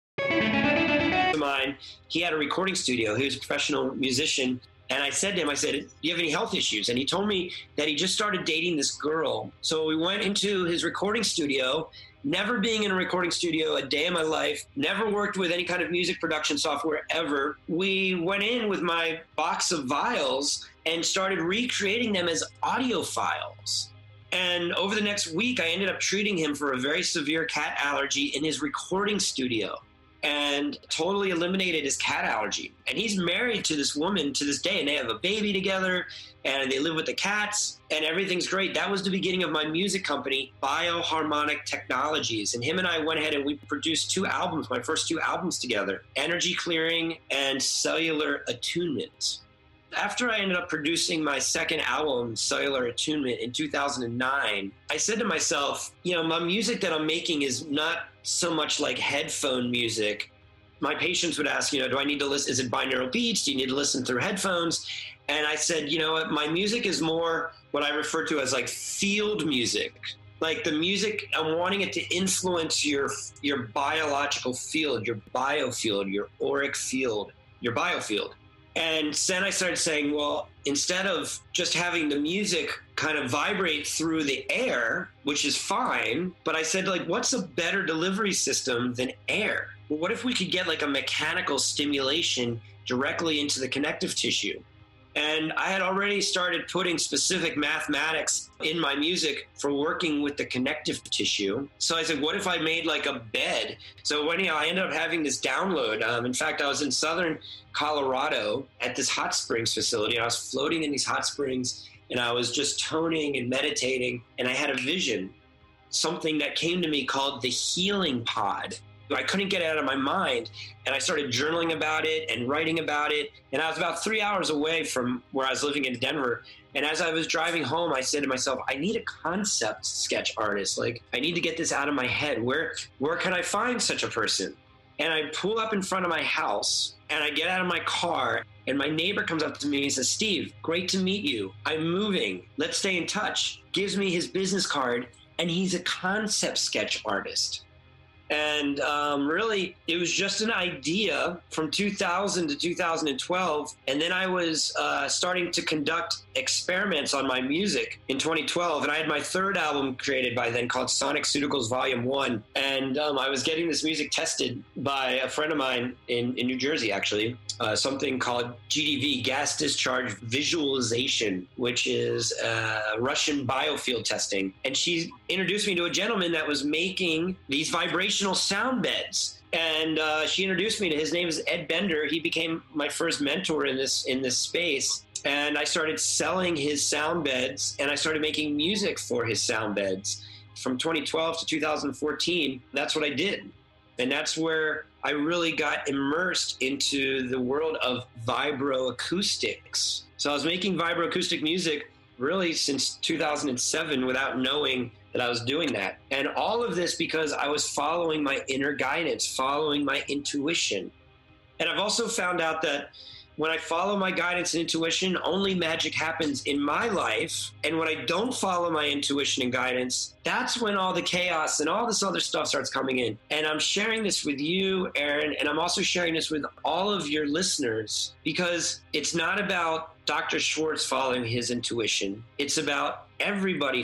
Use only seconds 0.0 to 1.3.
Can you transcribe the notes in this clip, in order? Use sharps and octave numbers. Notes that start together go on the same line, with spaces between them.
C#5
E4
A3
C#4
D4
E4
D4
E4
F#4